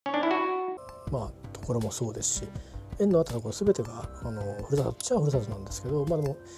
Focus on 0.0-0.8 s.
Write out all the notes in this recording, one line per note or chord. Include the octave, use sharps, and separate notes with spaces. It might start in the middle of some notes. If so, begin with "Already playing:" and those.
C#4
D4
E4
F#4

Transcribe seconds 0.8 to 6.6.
まあ、ところもそうですし縁のあったところ全てがあのふるさとっちゃふるさとなんですけどまあでも